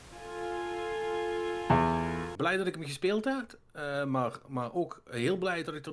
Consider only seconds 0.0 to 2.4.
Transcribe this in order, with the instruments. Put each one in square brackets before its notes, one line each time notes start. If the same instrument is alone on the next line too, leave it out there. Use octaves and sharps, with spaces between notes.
[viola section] F4 A4 G#5
[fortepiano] E2